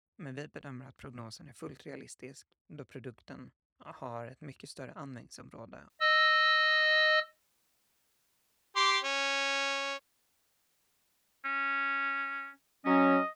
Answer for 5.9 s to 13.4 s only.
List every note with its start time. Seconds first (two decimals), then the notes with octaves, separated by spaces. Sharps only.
6.00 D#5 E6
8.76 G4 C6 D6
9.04 C#4
11.45 C#4
12.86 F#3 C#4 D#5